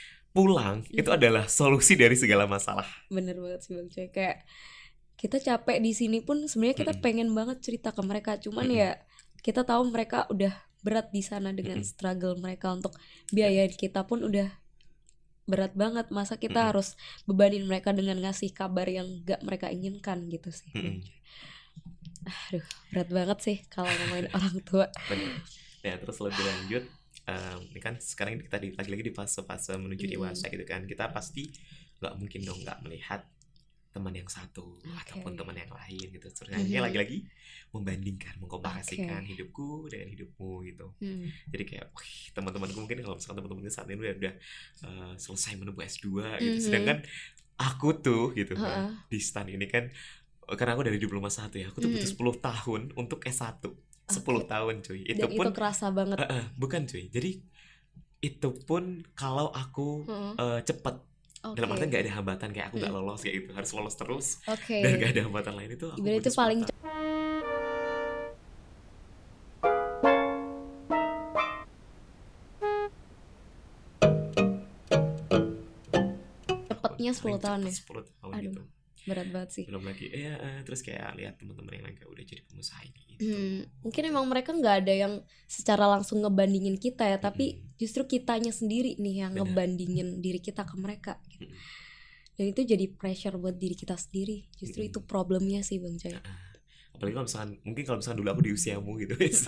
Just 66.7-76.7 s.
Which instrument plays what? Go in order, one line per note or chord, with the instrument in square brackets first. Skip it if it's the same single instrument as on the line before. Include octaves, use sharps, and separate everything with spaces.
[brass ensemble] D#4
C4 D4 A#4 D5
[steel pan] G#4 B4 F5 D6
C#4 A#4 C#5 F5 A5 C6
D#4 E5 A#5
D#5 C6 D6 E6
[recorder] G#4
[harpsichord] G#2 B2 D#3 B4 D#5 D6
G2 A#3 D#5 C#6 D#6
C#2 D#3 C#4 A#4 C#5 D6
F#2 A2 E3
C2 F3 G4 A5
F#4